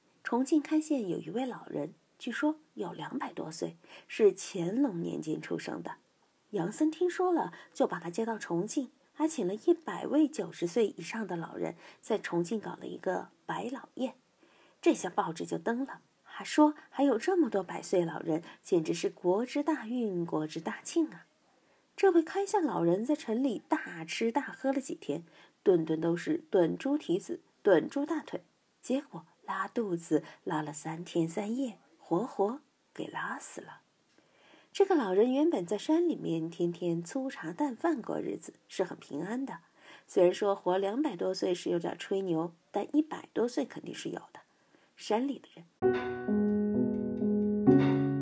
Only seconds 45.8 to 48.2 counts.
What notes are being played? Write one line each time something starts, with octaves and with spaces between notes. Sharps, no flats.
B2 F#4
G#3
B2
G#3
C#3 F#4